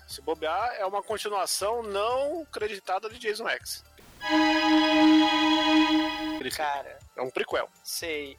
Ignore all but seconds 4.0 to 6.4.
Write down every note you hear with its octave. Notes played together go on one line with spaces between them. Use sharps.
D#4 G#5 B5 G#6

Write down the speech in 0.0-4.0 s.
Se bobear, é uma continuação não creditada de Jason X.